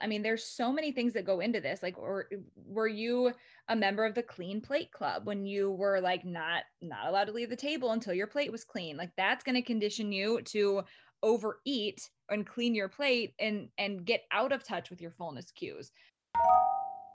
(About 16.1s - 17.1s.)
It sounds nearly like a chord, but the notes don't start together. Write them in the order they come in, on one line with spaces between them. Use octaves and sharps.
A#5 E5 F#5 D#6 G5